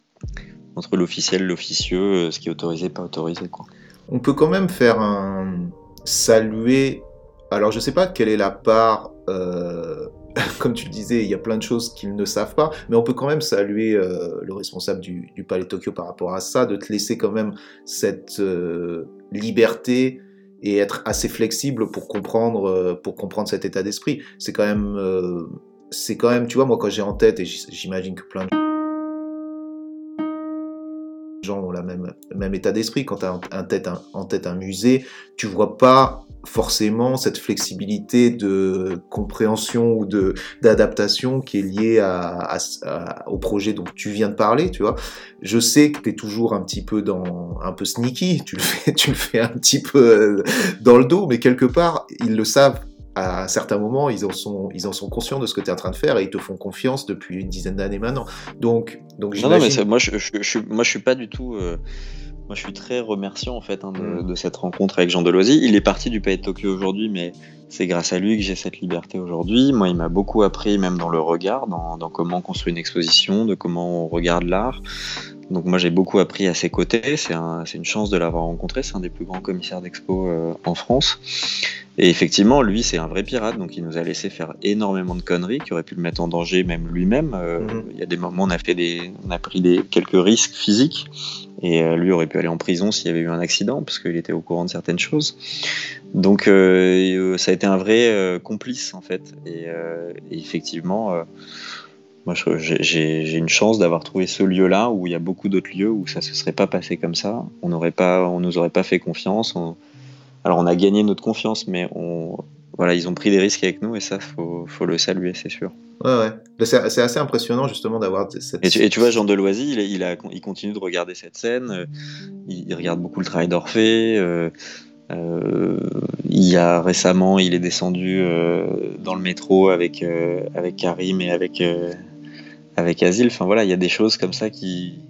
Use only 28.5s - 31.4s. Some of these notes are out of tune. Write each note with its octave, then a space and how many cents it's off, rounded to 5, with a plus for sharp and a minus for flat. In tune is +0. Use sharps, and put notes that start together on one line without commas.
D#4 -5
D#4 +10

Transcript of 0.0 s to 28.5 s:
entre l'officiel, l'officieux, euh, ce qui est autorisé, pas autorisé quoi. On peut quand même faire un saluer. Alors je sais pas quelle est la part. euh, Comme tu le disais, il y a plein de choses qu'ils ne savent pas, mais on peut quand même saluer le responsable du, Palais de Tokyo par rapport à ça, de te laisser quand même cette liberté et être assez flexible pour comprendre, pour comprendre cet état d'esprit. C'est quand même, c'est quand même, tu vois, moi quand j'ai en tête, et j'imagine que plein de